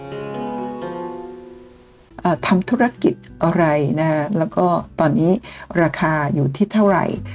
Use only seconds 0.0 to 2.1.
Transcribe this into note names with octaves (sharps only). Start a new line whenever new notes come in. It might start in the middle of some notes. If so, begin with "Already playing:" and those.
Already playing: C#3 F3
G#3
B3
F#4
F3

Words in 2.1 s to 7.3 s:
ทำธุรกิจอะไรนะแล้วก็ตอนนี้ราคาอยู่ที่เท่าไหร่